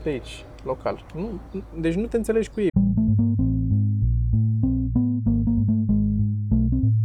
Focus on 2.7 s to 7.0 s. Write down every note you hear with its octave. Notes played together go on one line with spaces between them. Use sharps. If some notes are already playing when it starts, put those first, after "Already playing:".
A1 G3
A3
G#2
A#3
A1 C4
G#2
A#1
A2
A#1 C4
A2 B3
G#1 A#3
A#3
G#2
A3
G#1 G#3
G#2
B1 A3
C4
A2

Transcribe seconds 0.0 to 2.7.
de aici, local. Nu, deci nu te înțelegi cu ei.